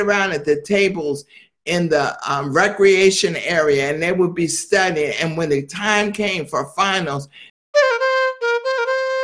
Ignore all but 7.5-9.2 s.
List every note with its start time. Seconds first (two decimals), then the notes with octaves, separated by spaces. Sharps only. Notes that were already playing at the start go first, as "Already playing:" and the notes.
7.74 D5
7.82 C5
7.91 A#4
7.99 C5
8.41 A#4
8.64 C5
8.78 A#4
8.86 C5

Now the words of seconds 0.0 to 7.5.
around at the tables in the um, recreation area and they would be studying. And when the time came for finals,